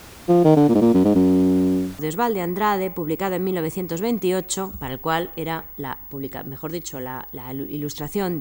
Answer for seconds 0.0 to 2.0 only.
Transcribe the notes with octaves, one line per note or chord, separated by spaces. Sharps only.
F3
D#3
D3
A#2
G#2
A#2
F#2
G#2
F#2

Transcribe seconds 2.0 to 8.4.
de Osvaldo Andrade, publicado en 1928, para el cual era la, mejor dicho, la, ilustración